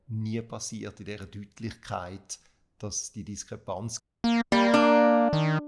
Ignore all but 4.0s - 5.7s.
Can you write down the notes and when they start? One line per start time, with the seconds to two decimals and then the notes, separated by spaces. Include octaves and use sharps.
4.24 A#3
4.52 G3 A#3
4.74 D4
5.33 D#3